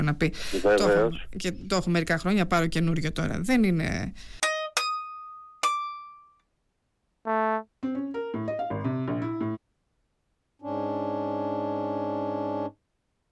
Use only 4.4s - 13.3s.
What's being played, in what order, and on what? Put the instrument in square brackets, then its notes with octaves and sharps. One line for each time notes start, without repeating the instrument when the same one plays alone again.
[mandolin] D#5
D#6
D6
[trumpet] A3
[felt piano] C4
C#4
A#4
A2
D#5
F5
G#1
C3
A#1
E4
A2
[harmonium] G#2 C#4 D4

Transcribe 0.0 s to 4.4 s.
να πει το έχω, και το έχω μερικά χρόνια πάρω καινούριο τώρα. Δεν είναι